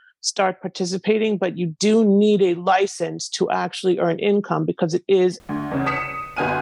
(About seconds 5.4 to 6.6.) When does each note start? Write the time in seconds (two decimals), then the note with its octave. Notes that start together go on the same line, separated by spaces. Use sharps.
5.49 D2
5.71 E2 C#3
5.86 D#6 B6 C#7 E7
6.36 G1 B2 B4 G#5 F6 D#7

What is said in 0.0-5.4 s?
start participating, but you do need a license to actually earn income because it is